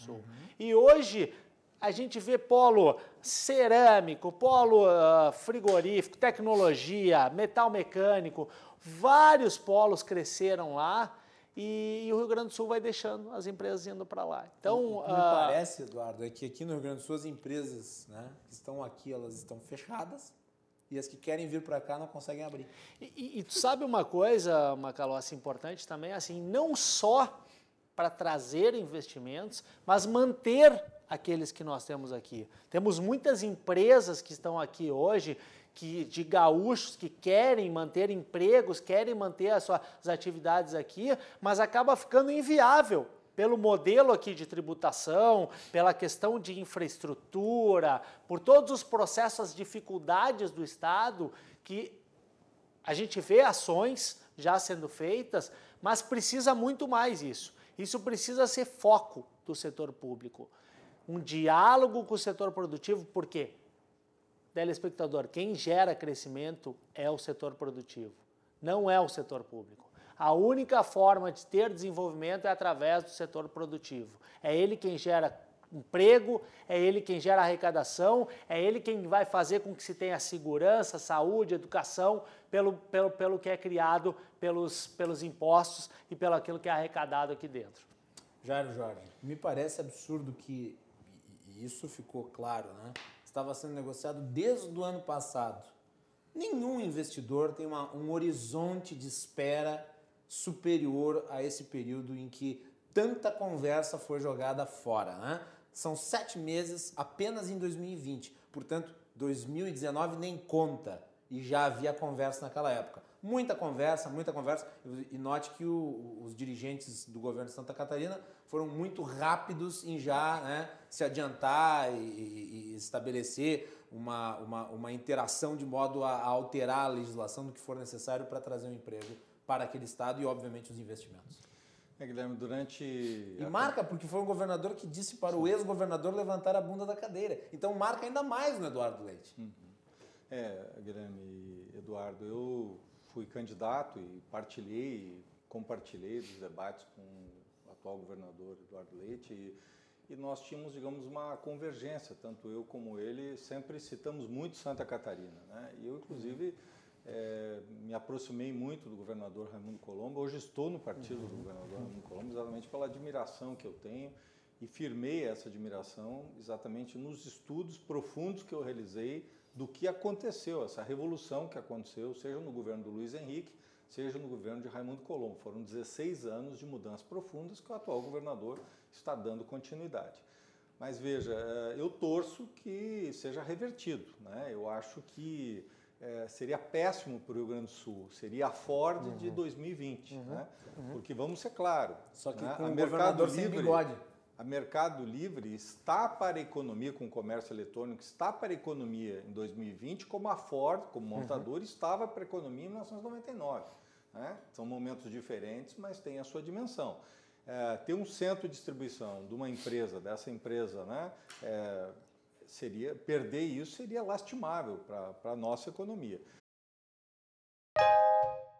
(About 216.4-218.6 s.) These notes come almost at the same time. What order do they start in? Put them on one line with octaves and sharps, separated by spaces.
D#5 G#5 C5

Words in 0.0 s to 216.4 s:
Sul. Uhum. E hoje a gente vê polo cerâmico, polo uh, frigorífico, tecnologia, metal mecânico, vários polos cresceram lá e, o Rio Grande do Sul vai deixando as empresas indo para lá. Então, o que me uh, parece, Eduardo, é que aqui no Rio Grande do Sul as empresas né, que estão aqui, elas estão fechadas e as que querem vir para cá não conseguem abrir. E, e, e tu sabe uma coisa, Macalossi, importante também, assim, não só para trazer investimentos, mas manter aqueles que nós temos aqui. Temos muitas empresas que estão aqui hoje, que, de gaúchos que querem manter empregos, querem manter as suas atividades aqui, mas acaba ficando inviável pelo modelo aqui de tributação, pela questão de infraestrutura, por todos os processos, as dificuldades do Estado, que a gente vê ações já sendo feitas, mas precisa muito mais isso. Isso precisa ser foco do setor público um diálogo com o setor produtivo, porque, telespectador, quem gera crescimento é o setor produtivo, não é o setor público. A única forma de ter desenvolvimento é através do setor produtivo. É ele quem gera emprego, é ele quem gera arrecadação, é ele quem vai fazer com que se tenha segurança, saúde, educação, pelo, pelo, pelo que é criado pelos, pelos impostos e pelo aquilo que é arrecadado aqui dentro. Jairo Jorge, me parece absurdo que e isso ficou claro, né? Estava sendo negociado desde o ano passado. Nenhum investidor tem uma, um horizonte de espera superior a esse período em que tanta conversa foi jogada fora. Né? São sete meses apenas em 2020, portanto, 2019 nem conta e já havia conversa naquela época. Muita conversa, muita conversa. E note que o, os dirigentes do governo de Santa Catarina foram muito rápidos em já né, se adiantar e, e, estabelecer uma, uma, uma interação de modo a, a alterar a legislação do que for necessário para trazer um emprego para aquele estado e, obviamente, os investimentos. É, Guilherme, durante. E marca, porque foi um governador que disse para o ex-governador levantar a bunda da cadeira. Então marca ainda mais no Eduardo Leite. Uhum. É, Guilherme e Eduardo, eu fui candidato e partilhei, compartilhei dos debates com o atual governador Eduardo Leite e, e nós tínhamos, digamos, uma convergência, tanto eu como ele sempre citamos muito Santa Catarina, né? E eu, inclusive, é, me aproximei muito do governador Raimundo Colombo. Hoje estou no partido do governador Raimundo Colombo exatamente pela admiração que eu tenho e firmei essa admiração exatamente nos estudos profundos que eu realizei do que aconteceu, essa revolução que aconteceu, seja no governo do Luiz Henrique, seja no governo de Raimundo Colombo. Foram 16 anos de mudanças profundas que o atual governador está dando continuidade. Mas veja, eh, eu torço que seja revertido. Né? Eu acho que é, seria péssimo para o Rio Grande do Sul, seria a Ford uhum. de 2020. Uhum. Né? Uhum. Porque vamos ser claros. Só que né? com a o Mercado Livre, bigode. A Mercado Livre está para a economia com o comércio eletrônico, está para a economia em 2020, como a Ford, como montador, uhum. estava para a economia em 1999. Né? São momentos diferentes, mas tem a sua dimensão. É, ter um centro de distribuição de uma empresa, dessa empresa, né, é, seria perder isso seria lastimável para a nossa economia.